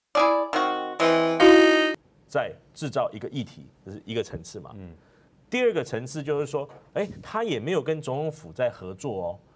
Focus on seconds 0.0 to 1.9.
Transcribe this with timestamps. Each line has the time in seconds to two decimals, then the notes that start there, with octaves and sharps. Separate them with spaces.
0.15 E4 G#4 D5
0.53 D#3 C4 F#4
1.00 E3 G#3 C4
1.40 D#4 E4 F#4 F5